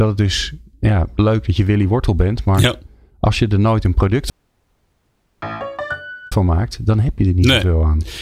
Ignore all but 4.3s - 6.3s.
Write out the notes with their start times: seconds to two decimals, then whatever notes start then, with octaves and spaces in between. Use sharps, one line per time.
5.42 A1
5.61 C#5
5.79 D5
5.91 F#6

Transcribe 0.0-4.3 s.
Dat het dus. Ja, leuk dat je Willy Wortel bent. Maar ja. als je er nooit een product